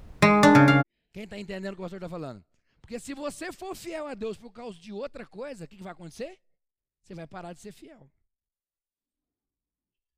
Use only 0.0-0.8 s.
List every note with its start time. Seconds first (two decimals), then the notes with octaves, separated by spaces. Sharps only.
0.22 G#3
0.43 D4
0.55 C#3
0.68 F5